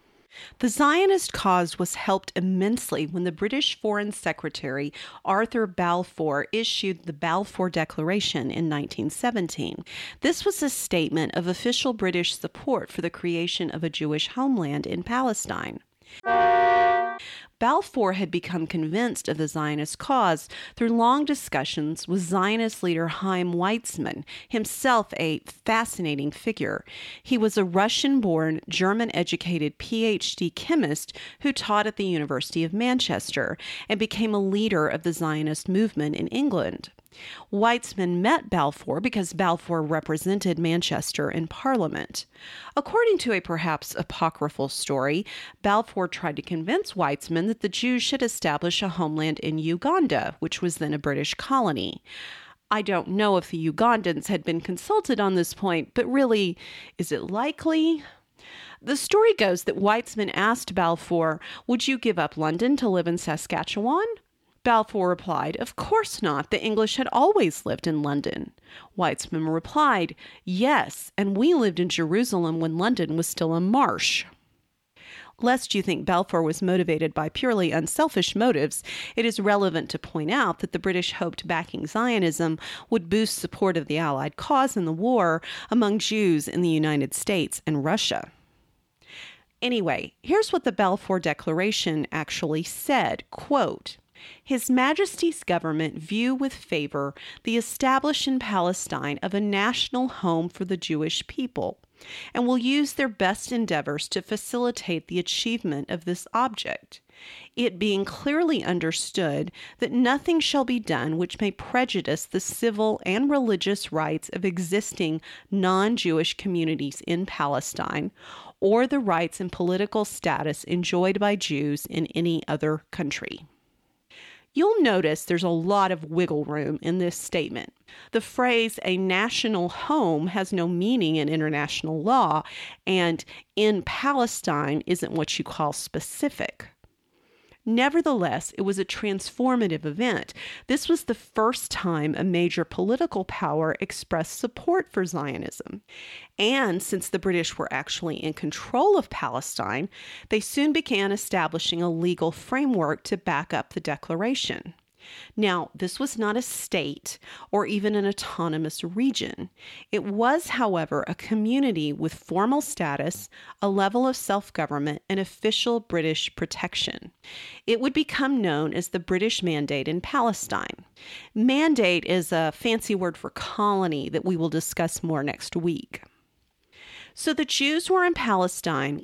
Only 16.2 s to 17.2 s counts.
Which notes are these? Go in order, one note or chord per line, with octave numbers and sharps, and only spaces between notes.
A#3 F#4 G4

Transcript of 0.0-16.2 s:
The Zionist cause was helped immensely when the British Foreign Secretary Arthur Balfour issued the Balfour Declaration in 1917. This was a statement of official British support for the creation of a Jewish homeland in Palestine.